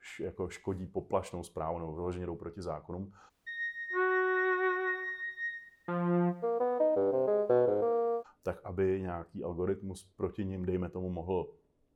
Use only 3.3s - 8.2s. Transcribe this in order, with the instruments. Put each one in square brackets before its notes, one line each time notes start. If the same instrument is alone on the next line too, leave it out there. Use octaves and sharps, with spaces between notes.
[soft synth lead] A#6
[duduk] F#4
[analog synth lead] F3
[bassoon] A#3
B3
D#4
G2
C3
G#3
B2
G#2
A#3